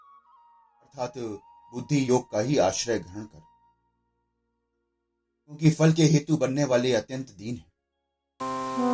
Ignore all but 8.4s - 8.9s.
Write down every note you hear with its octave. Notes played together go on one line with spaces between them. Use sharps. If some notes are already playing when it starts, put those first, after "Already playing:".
Already playing: C3 C4
B3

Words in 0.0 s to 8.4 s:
अर्थात बुद्धि योग का ही आश्रय ग्रहण कर। क्योंकि फल के हेतु बनने वाले अत्यंत दीन है।